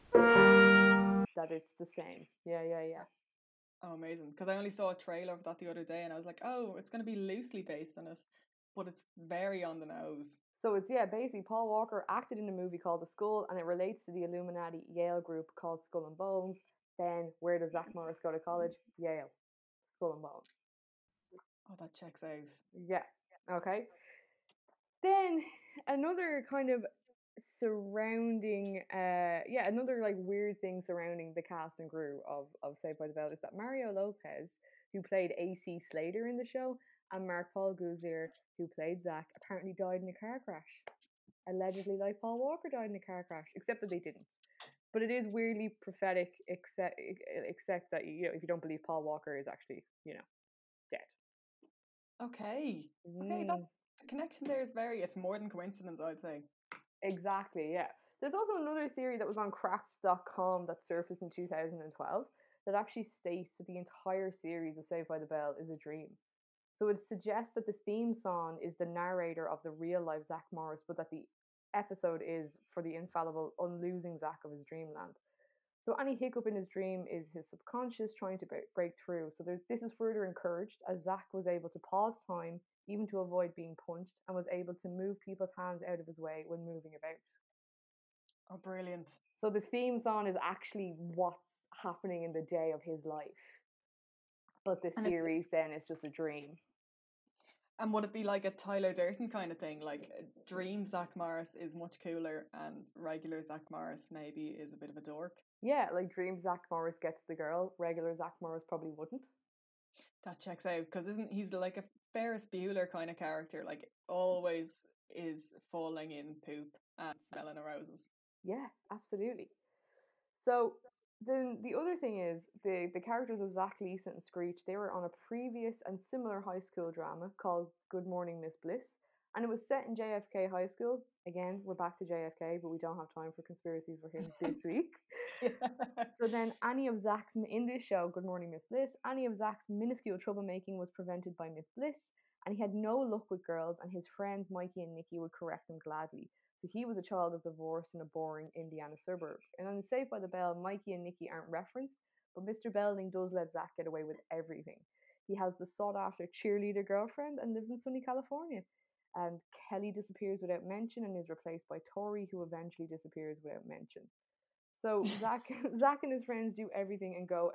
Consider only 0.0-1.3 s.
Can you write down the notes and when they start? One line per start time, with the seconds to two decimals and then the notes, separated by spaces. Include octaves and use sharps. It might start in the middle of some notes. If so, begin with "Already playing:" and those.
0.15 A#3 A#4
0.35 G3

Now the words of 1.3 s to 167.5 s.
that it's the same. Yeah, yeah, yeah. Oh, amazing. Because I only saw a trailer of that the other day and I was like, oh, it's going to be loosely based on it, but it's very on the nose. So it's yeah, basically Paul Walker acted in a movie called The Skull, and it relates to the Illuminati Yale group called Skull and Bones. Then where does Zach Morris go to college? Yale, Skull and Bones. Oh, that checks out. Yeah. Okay. Then another kind of surrounding uh yeah another like weird thing surrounding the cast and crew of of Saved by the Bell is that Mario Lopez who played AC Slater in the show and Mark Paul Gosselaar who played Zach apparently died in a car crash allegedly like Paul Walker died in a car crash except that they didn't but it is weirdly prophetic except except that you know if you don't believe Paul Walker is actually you know dead Okay. Okay, that Mm. the connection there is very, it's more than coincidence, I'd say. Exactly, yeah. There's also another theory that was on cracked.com that surfaced in 2012 that actually states that the entire series of Saved by the Bell is a dream. So it suggests that the theme song is the narrator of the real life Zach Morris, but that the episode is for the infallible unlosing Zach of his dreamland. So any hiccup in his dream is his subconscious trying to bre- break through. So there, this is further encouraged as Zach was able to pause time even to avoid being punched and was able to move people's hands out of his way when moving about. Oh, brilliant. So the theme song is actually what's happening in the day of his life. But the And series then is just a dream. And would it be like a Tyler Durden kind of thing? Like Dream Zach Morris is much cooler and regular Zach Morris maybe is a bit of a dork? Yeah, like Dream Zach Morris gets the girl, regular Zach Morris probably wouldn't. That checks out because isn't he's like a Ferris Bueller kind of character? Like always is falling in poop and smelling of roses. Yeah, absolutely. So then the other thing is the the characters of Zach Leeson and Screech they were on a previous and similar high school drama called Good Morning Miss Bliss, and it was set in JFK High School. Again, we're back to JFK, but we don't have time for conspiracies for him this week. So then, any of Zach's in this show, Good Morning Miss Bliss, any of Zach's minuscule troublemaking was prevented by Miss Bliss, and he had no luck with girls, and his friends Mikey and Nikki would correct him gladly. So he was a child of divorce in a boring Indiana suburb. And on Saved by the Bell, Mikey and Nikki aren't referenced, but Mr. Belding does let Zach get away with everything. He has the sought after cheerleader girlfriend and lives in sunny California. And Kelly disappears without mention and is replaced by Tori, who eventually disappears without mention. So Zach, Zach and his friends do everything and go